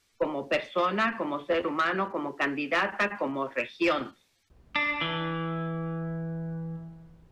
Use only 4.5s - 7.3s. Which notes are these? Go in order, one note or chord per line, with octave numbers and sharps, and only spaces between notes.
D4
E3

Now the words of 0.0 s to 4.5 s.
como persona, como ser humano, como candidata, como región,